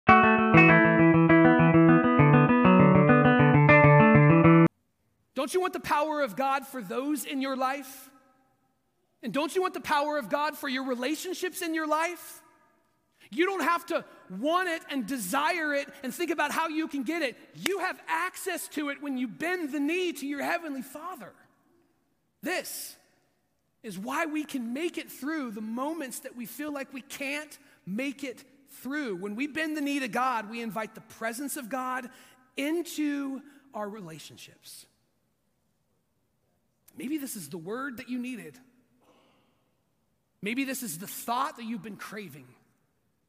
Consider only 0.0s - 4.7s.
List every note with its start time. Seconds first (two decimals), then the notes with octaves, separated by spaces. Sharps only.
0.09 A3 F#4
0.23 A3
0.38 A3
0.54 E3 F#4
0.68 A3 E4
0.85 E3
0.99 E3
1.14 E3
1.29 E3 E4
1.45 B3
1.59 E3
1.74 E3
1.89 B3
2.04 B3
2.19 D3
2.34 B3
2.49 B3
2.65 F#3
2.79 D3
2.95 D3
3.09 B3
3.25 B3
3.39 D3
3.54 D3
3.69 D3 D4
3.84 D3
4.00 A3
4.15 D3
4.30 E3
4.44 E3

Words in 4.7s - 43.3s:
Don't you want the power of God for those in your life? And don't you want the power of God for your relationships in your life? You don't have to want it and desire it and think about how you can get it. You have access to it when you bend the knee to your Heavenly Father. This is why we can make it through the moments that we feel like we can't make it through. When we bend the knee to God, we invite the presence of God into our relationships. Maybe this is the word that you needed. Maybe this is the thought that you've been craving.